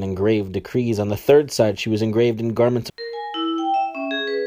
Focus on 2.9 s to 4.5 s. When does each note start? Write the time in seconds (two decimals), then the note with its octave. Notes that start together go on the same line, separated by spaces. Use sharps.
2.98 A#4
3.13 G#5
3.34 E4
3.58 G5
3.74 E5
3.95 C#4
4.11 G#4
4.27 B4